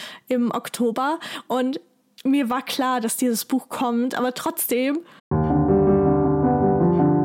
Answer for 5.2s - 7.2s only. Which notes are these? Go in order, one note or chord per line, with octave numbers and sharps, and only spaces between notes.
D#2
D3
G3
G3
D3
D3
B3
G3
F3
D3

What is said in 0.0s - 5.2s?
im Oktober und mir war klar, dass dieses Buch kommt, aber trotzdem